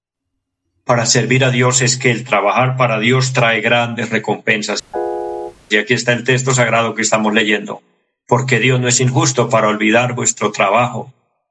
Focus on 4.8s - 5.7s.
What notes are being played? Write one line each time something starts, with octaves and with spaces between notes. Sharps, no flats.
F4 G#4 B4 D#5 F#5 G#5